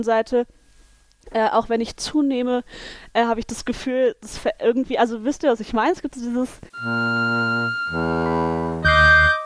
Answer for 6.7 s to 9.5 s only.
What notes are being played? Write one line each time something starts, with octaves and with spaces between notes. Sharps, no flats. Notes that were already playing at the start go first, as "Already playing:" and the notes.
A#2 F6
E2
B5
D#2 D#5 D6 F#6 G6 C7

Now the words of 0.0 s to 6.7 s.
Seite, äh, auch wenn ich zunehme, äh, habe ich das Gefühl, das ver- irgendwie, also wisst ihr, was ich meine? Es gibt dieses,